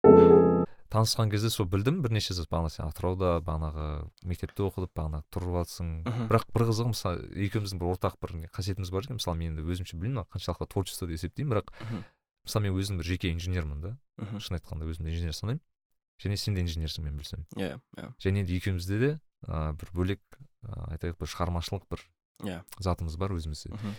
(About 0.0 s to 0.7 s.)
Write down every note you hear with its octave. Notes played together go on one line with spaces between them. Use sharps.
F2 C#3 F3 G#3 B3 A4
G#4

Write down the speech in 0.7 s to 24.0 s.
танысқан кезде сол білдім бірнеше жыл бағана сен атырауда бағанағы мектепте оқыдық бағана тұрып жатсың бірақ бір қызығы мысалы екеуміздің бір ортақ бір қасиетіміз бар екен. Мысалы мен енді өзімше білмеймін қаншалықты творчество деп есептеймін. Бірақ. Мысалы мен өзім бір жеке инженермін да. Мхм. шын айтқанда өзімді инженер санаймын. Және сен де инженерсің мен білсем. Иә иә. Және де екеумізде де ә, бір бөлек ә, айтайық бір шығармашылық бір иә. затымыз бар өзімізде. Мгм.